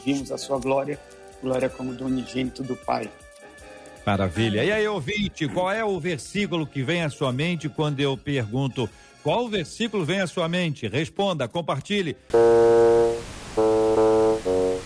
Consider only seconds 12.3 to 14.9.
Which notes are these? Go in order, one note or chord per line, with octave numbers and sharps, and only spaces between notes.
A#2
A2
A2
F#2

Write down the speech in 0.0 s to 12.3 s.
vimos a sua glória, glória como do unigênito do Pai. Maravilha. E aí, ouvinte, qual é o versículo que vem à sua mente quando eu pergunto qual versículo vem à sua mente? Responda, compartilhe,